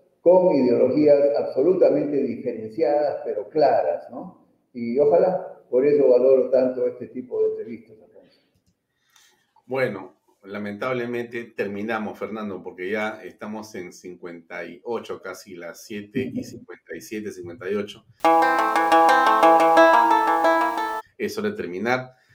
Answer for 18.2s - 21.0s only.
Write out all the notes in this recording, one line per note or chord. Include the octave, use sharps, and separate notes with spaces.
E3
C4
A3
E3
E3
C4
A3
E3
E3
E4
A#3
A4
E3
E4
A#3
A4